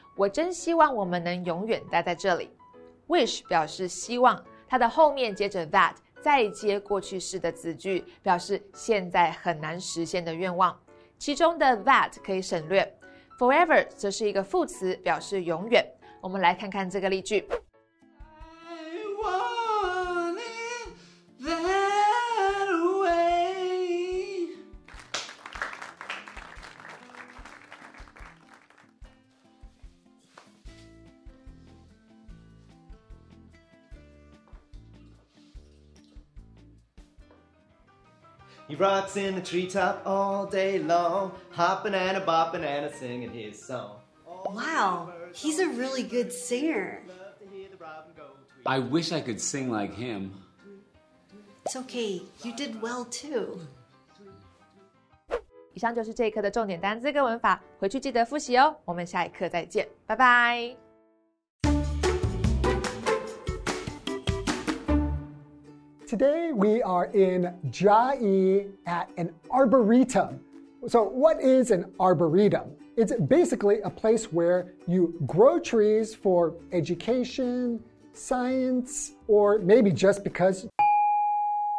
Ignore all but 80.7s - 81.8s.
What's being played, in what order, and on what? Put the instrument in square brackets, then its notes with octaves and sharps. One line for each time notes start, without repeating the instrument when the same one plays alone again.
[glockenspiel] G#5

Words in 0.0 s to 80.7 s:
我真希望我们能永远待在这里。Wish 表示希望，它的后面接着 that，再接过去式的子句，表示现在很难实现的愿望。其中的 that 可以省略，forever 则是一个副词，表示永远。我们来看看这个例句。He rocks in the treetop all day long, hopping and a bopping and a singing his song. Wow, he's a really good singer. I wish I could sing like him. It's okay, you did well too. 以上就是这一课的重点单词跟文法，回去记得复习哦。我们下一课再见，拜拜。Today we are in Jiayi at an arboretum. So, what is an arboretum? It's basically a place where you grow trees for education, science, or maybe just because